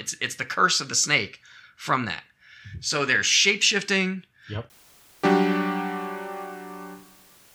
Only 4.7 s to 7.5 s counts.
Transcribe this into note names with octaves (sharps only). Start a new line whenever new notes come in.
F#3 G3 D4 G4